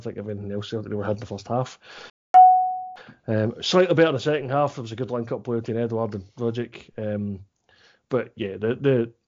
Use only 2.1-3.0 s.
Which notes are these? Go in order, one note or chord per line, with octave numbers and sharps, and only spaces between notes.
F#5